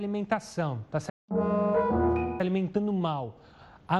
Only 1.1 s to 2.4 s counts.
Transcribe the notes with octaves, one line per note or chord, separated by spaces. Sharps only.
F#2 G#3 A#4
A#4 B4
E2 A#2 B3 F4
D#7